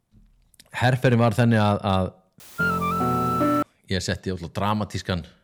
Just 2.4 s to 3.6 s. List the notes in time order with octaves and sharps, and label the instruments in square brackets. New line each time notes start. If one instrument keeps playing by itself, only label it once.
[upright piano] F1 [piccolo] F6
[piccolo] E6
D6
E6
[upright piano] B2
D4